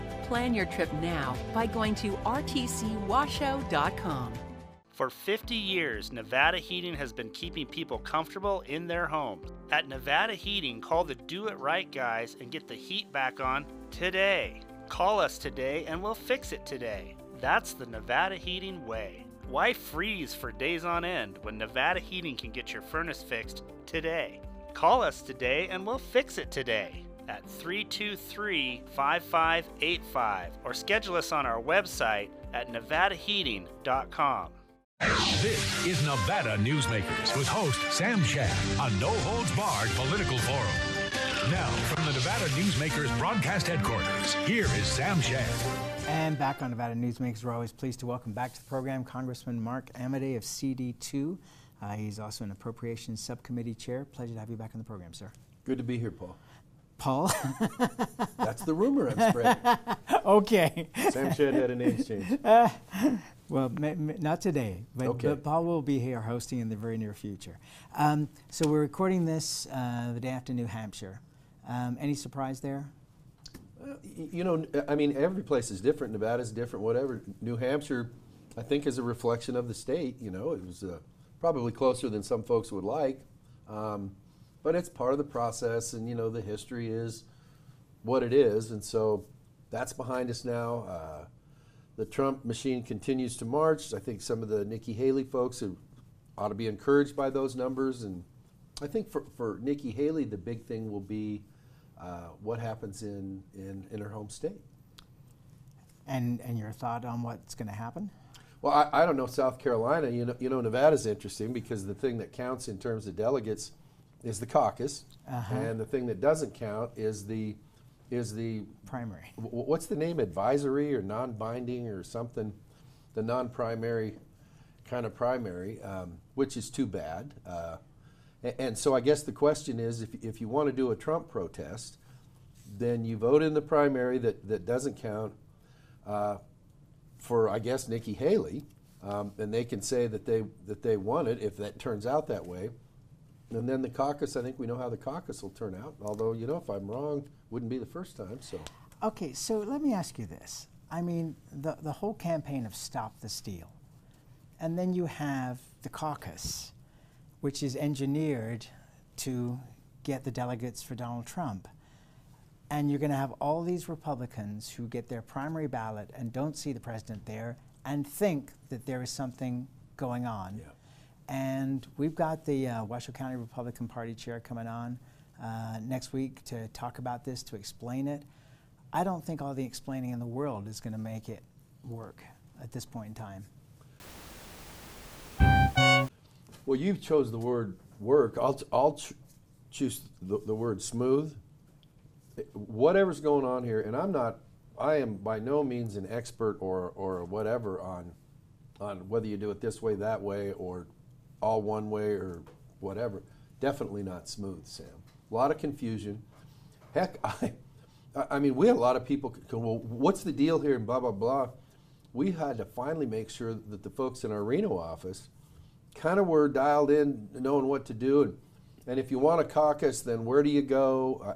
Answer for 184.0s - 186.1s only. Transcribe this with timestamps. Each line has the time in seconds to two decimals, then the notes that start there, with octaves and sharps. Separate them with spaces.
185.40 C#2 G2 C3 G5
185.77 C3 C#5 F#5